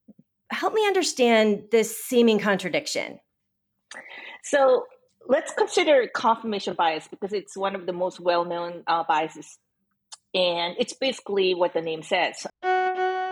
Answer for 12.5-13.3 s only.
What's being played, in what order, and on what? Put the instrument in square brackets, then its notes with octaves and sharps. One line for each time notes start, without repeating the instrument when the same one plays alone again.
[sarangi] F#4
F#4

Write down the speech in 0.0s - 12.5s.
help me understand this seeming contradiction. So let's consider confirmation bias because it's one of the most well known uh, biases. And it's basically what the name says.